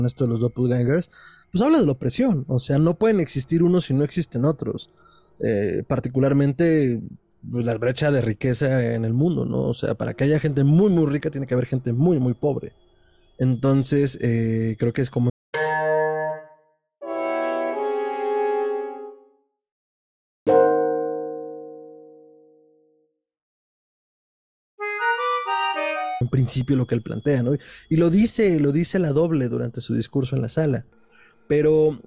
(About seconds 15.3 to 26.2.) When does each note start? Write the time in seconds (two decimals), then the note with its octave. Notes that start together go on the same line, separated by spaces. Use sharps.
15.54 D#3
17.03 B2 B3 E4 G4 C#5
17.73 C4 C#4 G4 G#4
20.47 D#4 A#4 C5 F#5
24.78 G#4
25.00 A#4 A#5 F#6
25.17 B4 D6
25.46 G4 A#5 D#6
25.75 D#4 D5
25.96 F#5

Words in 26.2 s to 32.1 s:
en principio lo que él plantea, ¿no? Y lo dice, lo dice la doble durante su discurso en la sala. Pero